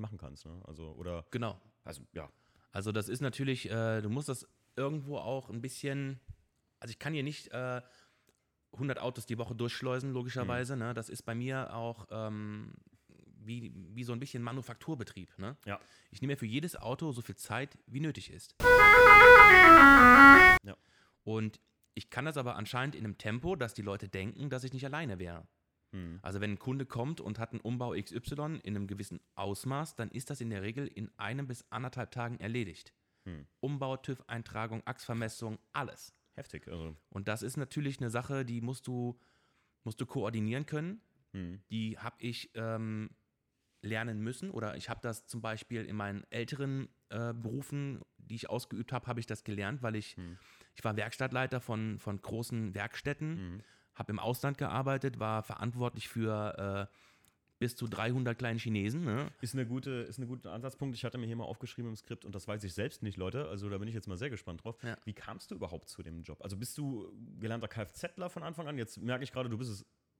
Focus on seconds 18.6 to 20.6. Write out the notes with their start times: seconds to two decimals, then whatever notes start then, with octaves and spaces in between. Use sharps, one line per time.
18.64 B4
18.79 G#4
18.94 B4
19.07 G#4
19.22 B4
19.36 G#4
19.50 F#4
19.64 E4
19.78 C#4
19.97 B3
20.15 C#4
20.35 F#4